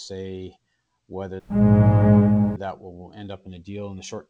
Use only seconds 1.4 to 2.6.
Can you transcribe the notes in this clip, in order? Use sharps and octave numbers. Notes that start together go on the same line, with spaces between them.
A#1 G#2 G#3